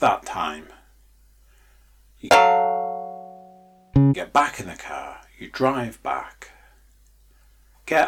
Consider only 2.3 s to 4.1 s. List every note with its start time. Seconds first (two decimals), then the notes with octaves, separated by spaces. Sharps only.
2.31 F#3 A4 F5
3.96 C#3